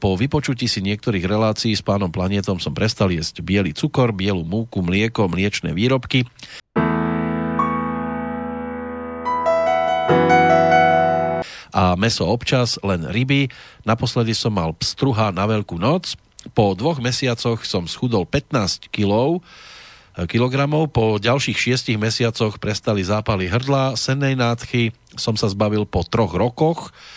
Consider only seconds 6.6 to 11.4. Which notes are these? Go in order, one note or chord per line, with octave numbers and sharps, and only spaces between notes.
E2 E3 A3
C#6
B5
E5
F#5
F#5
F#2 E3 B3 F#5
F#5
E5
F#5
E5